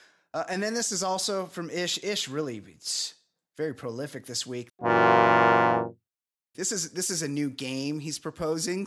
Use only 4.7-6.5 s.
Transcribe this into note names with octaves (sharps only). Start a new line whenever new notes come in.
F#2 A#2 E3 F4 F#4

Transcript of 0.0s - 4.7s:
Uh, and then this is also from Ish. Ish really it's very prolific this week.